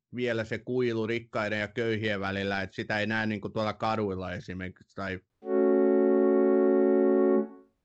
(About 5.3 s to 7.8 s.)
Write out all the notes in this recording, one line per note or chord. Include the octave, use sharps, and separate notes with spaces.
A3 C#4 F#4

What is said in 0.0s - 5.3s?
vielä se kuilu rikkaiden ja köyhien välillä, että sitä ei näe niin kuin tuolla kaduilla esimerkiksi, tai